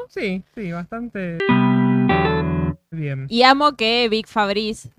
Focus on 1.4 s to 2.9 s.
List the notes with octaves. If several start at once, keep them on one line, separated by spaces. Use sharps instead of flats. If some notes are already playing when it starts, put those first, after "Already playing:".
Already playing: G4
C3 G3 B3
E2 D3 F#3 G4
A4